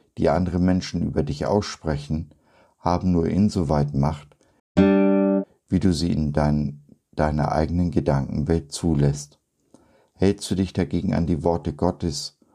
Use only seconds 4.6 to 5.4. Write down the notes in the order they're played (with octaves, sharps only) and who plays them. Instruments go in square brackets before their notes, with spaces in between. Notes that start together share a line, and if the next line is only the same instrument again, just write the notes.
[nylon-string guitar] G3 D4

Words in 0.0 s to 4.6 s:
die andere Menschen über dich aussprechen, haben nur insoweit Macht,